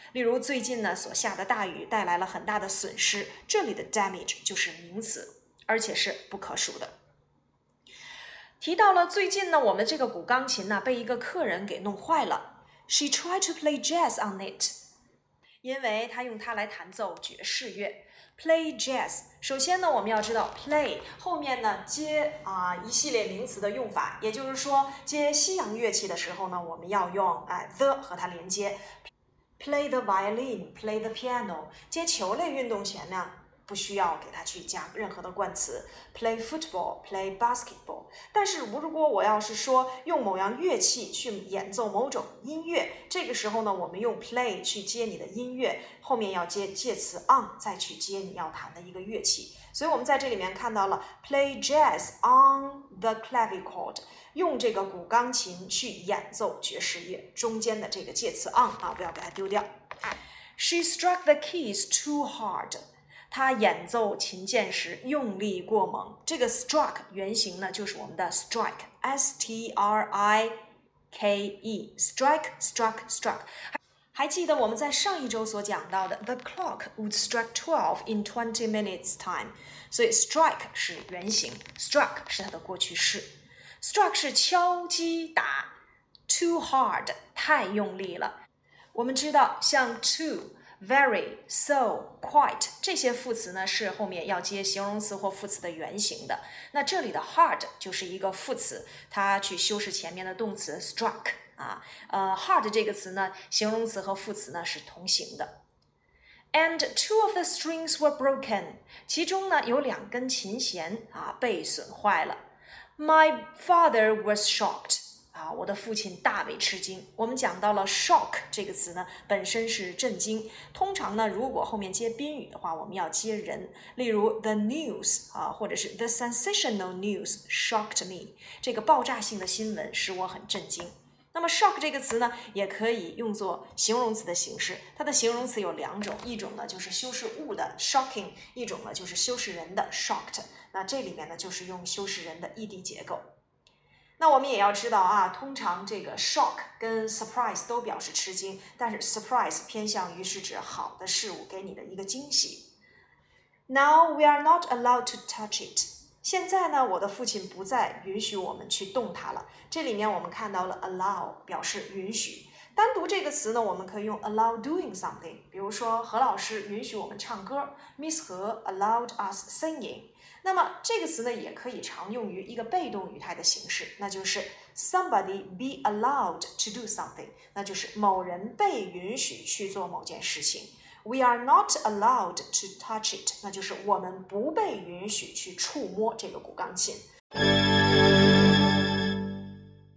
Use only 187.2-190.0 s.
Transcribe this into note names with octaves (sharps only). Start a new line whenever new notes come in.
G1 G2 G3 A4 G#6 A6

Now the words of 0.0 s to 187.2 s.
例如，最近呢所下的大雨带来了很大的损失，这里的 damage 就是名词，而且是不可数的。提到了最近呢，我们这个古钢琴呢被一个客人给弄坏了。She tried to play jazz on it，因为她用它来弹奏爵士乐。Play jazz，首先呢，我们要知道 play 后面呢接啊一系列名词的用法，也就是说接西洋乐器的时候呢，我们要用哎 the 和它连接。Play the violin，play the piano，接球类运动前呢。不需要给它去加任何的冠词，play football，play basketball。但是如果我要是说用某样乐器去演奏某种音乐，这个时候呢，我们用 play 去接你的音乐，后面要接介词 on，再去接你要弹的一个乐器。所以我们在这里面看到了 play jazz on the clavichord，用这个古钢琴去演奏爵士乐，中间的这个介词 on 啊，不要给它丢掉。She struck the keys too hard. 他演奏琴键时用力过猛，这个 struck 原型呢就是我们的 strike，s t r i k e，strike struck struck。还记得我们在上一周所讲到的，the clock would strike twelve in twenty minutes time。所以 strike 是原型，struck 是它的过去式，struck 是敲击打，too hard 太用力了。我们知道像 too。very, so, quite 这些副词呢是后面要接形容词或副词的原形的。那这里的 hard 就是一个副词，它去修饰前面的动词 struck 啊。呃，hard 这个词呢，形容词和副词呢是同形的。And two of the strings were broken，其中呢有两根琴弦啊被损坏了。My father was shocked。啊，我的父亲大为吃惊。我们讲到了 shock 这个词呢，本身是震惊。通常呢，如果后面接宾语的话，我们要接人。例如 the news 啊，或者是 the sensational news shocked me。这个爆炸性的新闻使我很震惊。那么 shock 这个词呢，也可以用作形容词的形式。它的形容词有两种，一种呢就是修饰物的 shocking，一种呢就是修饰人的 shocked。那这里面呢就是用修饰人的 ed 结构。那我们也要知道啊，通常这个 shock 跟 surprise 都表示吃惊，但是 surprise 偏向于是指好的事物给你的一个惊喜。Now we are not allowed to touch it。现在呢，我的父亲不再允许我们去动它了。这里面我们看到了 allow 表示允许。单独这个词呢，我们可以用 allow doing something。比如说何老师允许我们唱歌，Miss 何 allowed us singing。那么这个词呢，也可以常用于一个被动语态的形式，那就是 somebody be allowed to do something，那就是某人被允许去做某件事情。We are not allowed to touch it，那就是我们不被允许去触摸这个古钢琴。